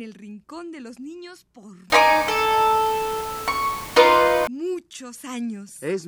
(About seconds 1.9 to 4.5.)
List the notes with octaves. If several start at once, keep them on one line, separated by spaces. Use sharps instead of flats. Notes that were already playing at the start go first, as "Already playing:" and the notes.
D#4 G#5 B5 D6
A4
C#6
D#4 F4 B4 D6